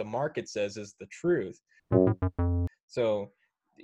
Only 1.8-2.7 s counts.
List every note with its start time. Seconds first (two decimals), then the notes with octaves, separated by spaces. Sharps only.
1.92 F#2 A#2
2.07 A2
2.22 F#2
2.39 F2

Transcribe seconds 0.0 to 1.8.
market says is the truth.